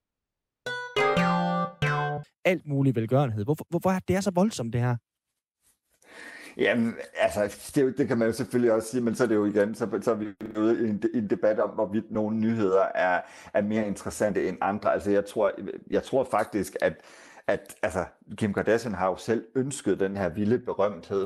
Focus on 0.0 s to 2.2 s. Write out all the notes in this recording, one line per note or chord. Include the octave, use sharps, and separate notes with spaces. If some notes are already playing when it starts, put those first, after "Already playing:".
B4
D3 C4 G#4 A#4
F3 D4 G4
D3 F#4 C5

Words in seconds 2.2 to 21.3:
alt mulig velgørenhed. Hvorfor, hvorfor er det er så voldsomt, det her? Jamen, altså, det, det kan man jo selvfølgelig også sige, men så er det jo igen, så, så er vi ude i en, i en debat om, hvorvidt nogle nyheder er, er mere interessante end andre. Altså, jeg tror, jeg tror faktisk, at, at altså, Kim Kardashian har jo selv ønsket den her vilde berømthed.